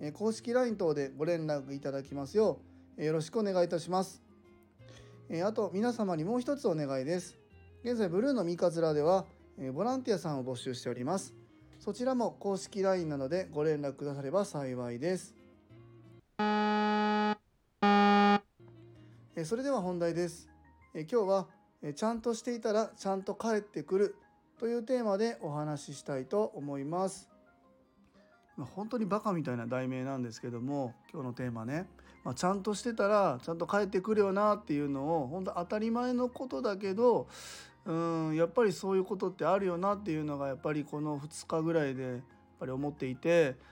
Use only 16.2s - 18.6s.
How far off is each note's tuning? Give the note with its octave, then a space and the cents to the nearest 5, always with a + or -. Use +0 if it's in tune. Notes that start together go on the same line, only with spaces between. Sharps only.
G#3 +25
G#3 -35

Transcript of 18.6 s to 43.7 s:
それでは本題です。今日はちゃんとしていたらちゃんと帰ってくるというテーマでお話ししたいと思います。本当にバカみたいな題名なんですけども今日のテーマね、まあ、ちゃんとしてたらちゃんと帰ってくるよなっていうのを本当当たり前のことだけど うんやっぱりそういうことってあるよなっていうのがやっぱりこの2日ぐらいでやっ ぱり思っていて、